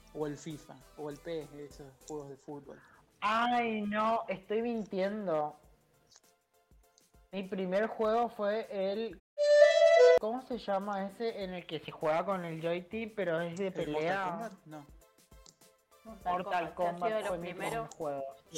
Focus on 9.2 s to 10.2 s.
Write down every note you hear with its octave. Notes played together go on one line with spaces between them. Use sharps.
D5
E5
E5
B4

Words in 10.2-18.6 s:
¿Cómo se llama ese? En el que se juega con el joystick, pero es de ¿El Mortal pelea. Kombat? No, Mortal Kombat de fue los mi primeros. primer juego.